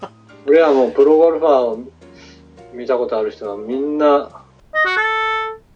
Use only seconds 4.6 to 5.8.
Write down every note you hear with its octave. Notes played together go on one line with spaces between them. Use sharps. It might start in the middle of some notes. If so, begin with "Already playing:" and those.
D#5
F#4
A4